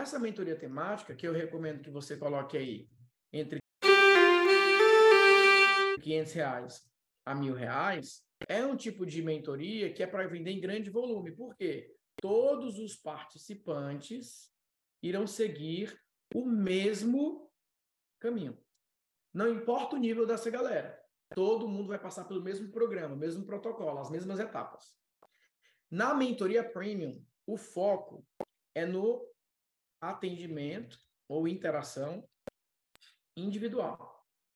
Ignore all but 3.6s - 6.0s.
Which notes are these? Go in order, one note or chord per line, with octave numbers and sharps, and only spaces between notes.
G4
F4
G4
A4
G4